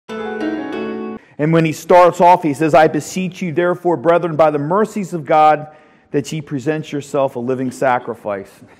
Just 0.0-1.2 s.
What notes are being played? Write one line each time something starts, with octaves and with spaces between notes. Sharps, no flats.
A3 B4
G#4
F#4
D#4 E4
C#4
A3 F#4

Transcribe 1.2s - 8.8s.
And when he starts off, he says, I beseech you, therefore, brethren, by the mercies of God, that ye present yourself a living sacrifice.